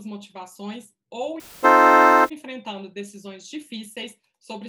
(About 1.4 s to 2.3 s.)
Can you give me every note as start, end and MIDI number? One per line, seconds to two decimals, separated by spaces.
1.64 2.24 60
1.64 2.24 63
1.64 2.24 65
1.64 2.24 69
1.64 2.24 72